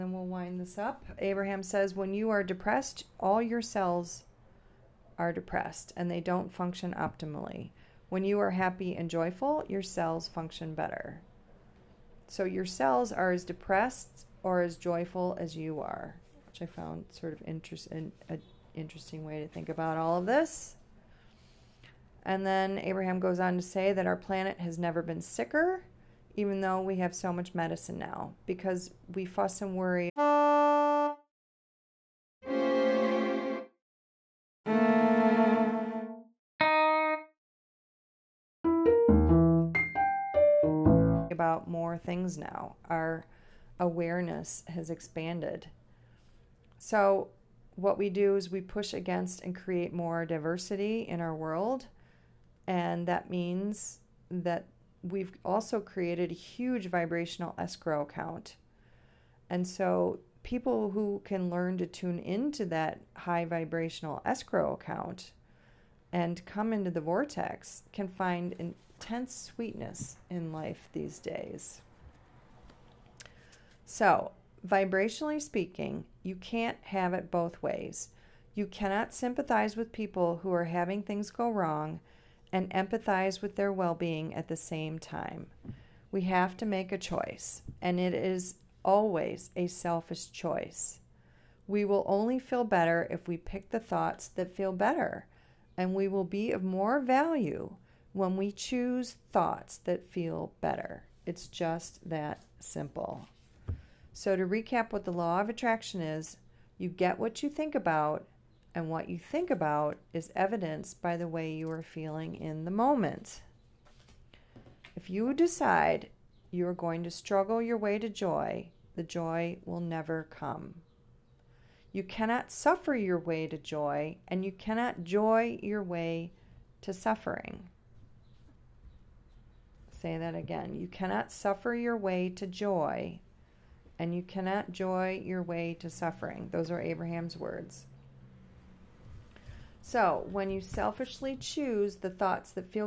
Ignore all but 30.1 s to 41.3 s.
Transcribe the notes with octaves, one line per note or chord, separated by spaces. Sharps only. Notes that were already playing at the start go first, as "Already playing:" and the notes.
D4
A3 A#3 C#4 F4 G4 C5
A3 A#3
D#4
E4
A#4
D#2
E3
C7
G5
D5
D#3
A1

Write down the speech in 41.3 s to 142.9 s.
about more things now. Our awareness has expanded. So, what we do is we push against and create more diversity in our world. And that means that we've also created a huge vibrational escrow account. And so people who can learn to tune into that high vibrational escrow account and come into the vortex can find intense sweetness in life these days. So, vibrationally speaking, you can't have it both ways. You cannot sympathize with people who are having things go wrong and empathize with their well being at the same time. We have to make a choice, and it is always a selfish choice. We will only feel better if we pick the thoughts that feel better, and we will be of more value when we choose thoughts that feel better. It's just that simple. So, to recap what the law of attraction is, you get what you think about, and what you think about is evidenced by the way you are feeling in the moment. If you decide you are going to struggle your way to joy, the joy will never come. You cannot suffer your way to joy, and you cannot joy your way to suffering. Say that again. You cannot suffer your way to joy, and you cannot joy your way to suffering. Those are Abraham's words. So, when you selfishly choose the thoughts that feel